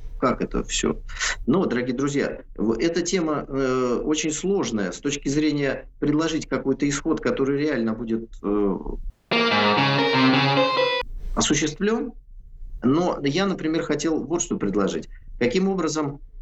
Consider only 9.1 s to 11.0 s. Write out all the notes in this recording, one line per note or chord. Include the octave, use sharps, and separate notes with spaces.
A#3
G#2
C#3
A#4
C3
C#3
C5
B4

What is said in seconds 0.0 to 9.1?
как это все. Но, дорогие друзья, эта тема э, очень сложная с точки зрения предложить какой-то исход, который реально будет э,